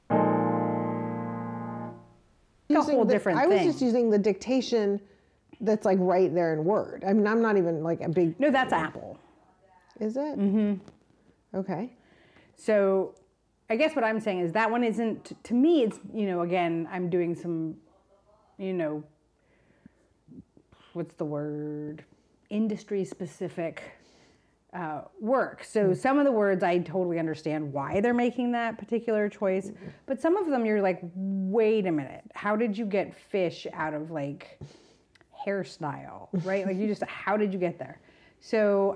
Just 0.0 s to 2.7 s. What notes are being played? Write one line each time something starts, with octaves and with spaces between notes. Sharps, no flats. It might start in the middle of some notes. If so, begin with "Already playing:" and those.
A#2 F3 G#3 D#4 A4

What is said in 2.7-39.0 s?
like a whole the, different I was thing. just using the dictation that's like right there in Word. I mean, I'm not even like a big. no, that's Apple. Is it? Mm-hmm. Okay. So I guess what I'm saying is that one isn't to me. It's you know again I'm doing some, you know, what's the word? Industry specific uh, work. So some of the words I totally understand why they're making that particular choice, but some of them you're like, wait a minute, how did you get fish out of like hairstyle, right? like you just, how did you get there? So